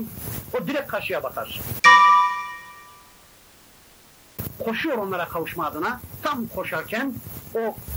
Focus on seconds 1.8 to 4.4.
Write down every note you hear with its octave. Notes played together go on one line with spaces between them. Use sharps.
B5 D6 A#6 D7